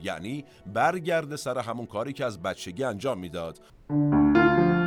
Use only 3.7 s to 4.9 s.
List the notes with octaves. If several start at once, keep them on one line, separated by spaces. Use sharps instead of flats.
D3
D2
D2 F4
F3